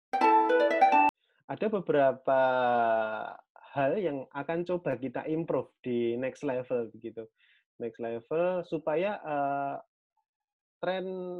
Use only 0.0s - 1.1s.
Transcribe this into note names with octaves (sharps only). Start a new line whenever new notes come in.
G5
E4 A4 A5
B4
D5
E5
G5
D4 A5